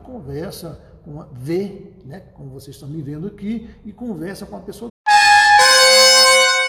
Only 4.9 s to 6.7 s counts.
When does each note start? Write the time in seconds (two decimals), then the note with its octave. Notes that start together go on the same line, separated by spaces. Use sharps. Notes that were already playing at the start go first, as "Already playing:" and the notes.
5.07 F4 D#5 G#5 A5
5.59 C5 F#5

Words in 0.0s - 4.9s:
conversa, com vê, né, como vocês estão me vendo aqui, e conversa com a pessoa